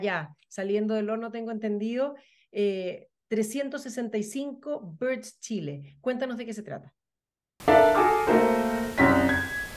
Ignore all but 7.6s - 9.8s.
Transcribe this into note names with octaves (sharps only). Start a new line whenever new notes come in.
D4 A4 A#4 D5 E5 F5
F#4 G#4 A4 D6 F6
A3 A#3 F#4 A#4 C5
C2 F#2 C#4 B6
G#6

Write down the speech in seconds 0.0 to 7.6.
ya saliendo del horno, tengo entendido, eh, 365 Birds Chile. Cuéntanos de qué se trata.